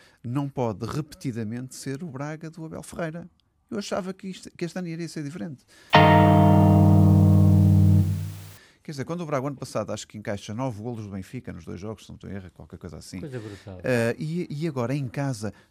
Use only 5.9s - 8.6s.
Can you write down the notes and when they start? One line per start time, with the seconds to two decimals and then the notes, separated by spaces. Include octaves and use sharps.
5.95 G2 D#3 A4 D#5 F5 A#5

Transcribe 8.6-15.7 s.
Quer dizer, quando o Braga, ano passado, acho que encaixa nove golos do Benfica nos dois jogos, se não estou em erro, qualquer coisa assim. Coisa brutal. Uh, e, e agora, em casa,